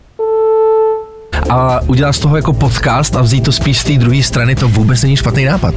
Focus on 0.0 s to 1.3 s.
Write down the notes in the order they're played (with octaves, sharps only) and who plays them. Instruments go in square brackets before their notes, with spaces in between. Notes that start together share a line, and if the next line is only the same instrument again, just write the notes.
[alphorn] A4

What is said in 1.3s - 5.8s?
a udělat z toho jako podcast a vzít to spíš z té druhé strany, to vůbec není špatný nápad.